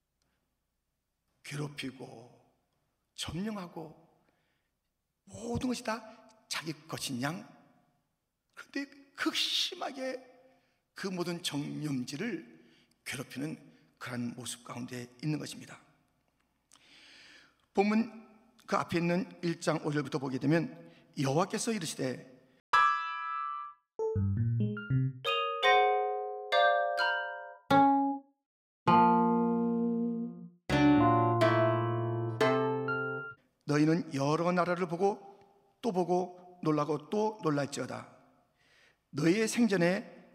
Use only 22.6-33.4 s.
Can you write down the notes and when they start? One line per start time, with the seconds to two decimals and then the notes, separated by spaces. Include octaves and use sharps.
22.73 B5 D6 E6 G#6
23.99 A4
24.16 G2
24.37 A#2
24.60 G#3
24.77 F6
24.90 C3
25.25 A#4 C#5 D#6 D#7 F7
25.63 G#4 C5 F#5 C6 A#6 D#7
26.52 C5 D5 F5 A#5 D6 G6
26.98 A#5 B5 F6 G6
27.70 C#4
28.87 F3 A#3
30.69 C#2 F#3 D4
30.97 A#2 F4
31.41 G#2 A3 E4
32.41 C3 A4
32.88 F6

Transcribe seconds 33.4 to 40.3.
너희는 여러 나라를 보고 또 보고 놀라고 또 놀랄지어다. 너희의 생전에